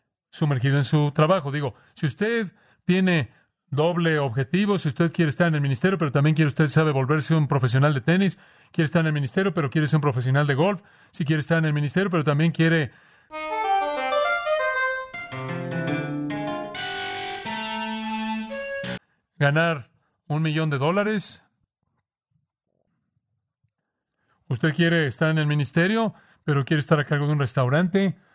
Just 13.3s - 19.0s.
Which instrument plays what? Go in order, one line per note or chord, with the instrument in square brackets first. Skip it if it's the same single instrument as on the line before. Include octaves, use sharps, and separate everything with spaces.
[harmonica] D#4
A4
G4
D4
C4
D5
F5
D#5
C5
C5
[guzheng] F5
C3
F3
E3
D3
G#3
F4
[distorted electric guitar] G4 F#5
[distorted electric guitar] A3 [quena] A#5
[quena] A5
C#5
[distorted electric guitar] B1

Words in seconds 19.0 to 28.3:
ganar un millón de dólares. Usted quiere estar en el ministerio, pero quiere estar a cargo de un restaurante.